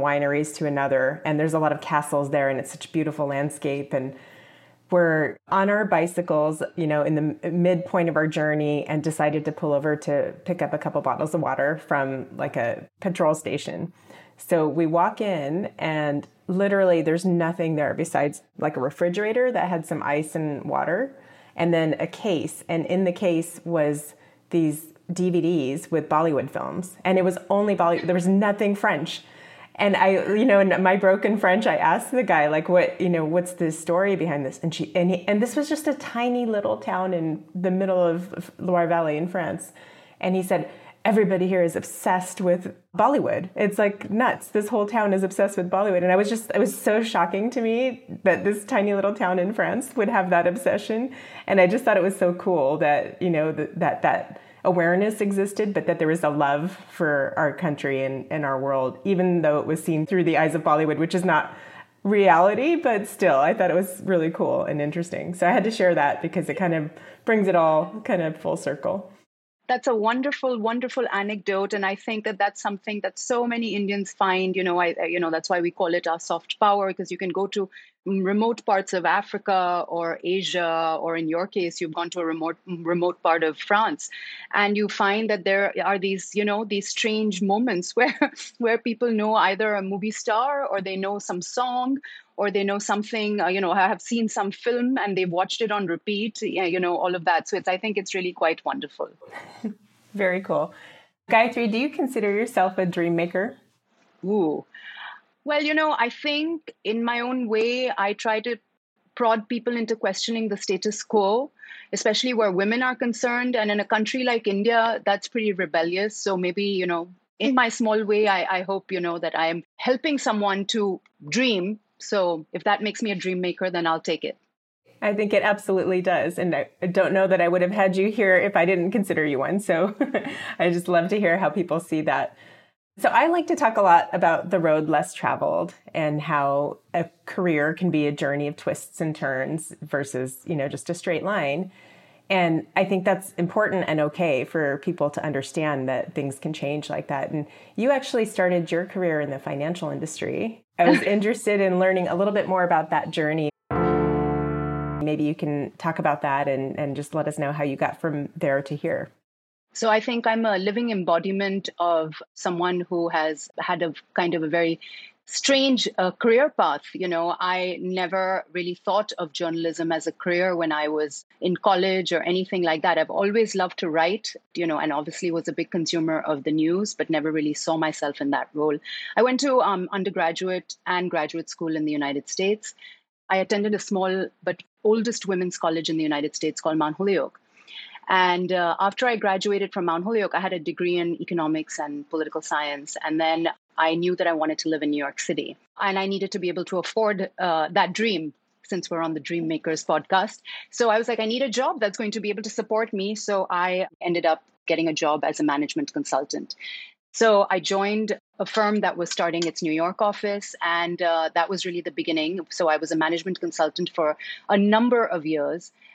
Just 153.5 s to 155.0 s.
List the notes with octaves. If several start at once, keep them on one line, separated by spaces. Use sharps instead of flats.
D2 D3 F3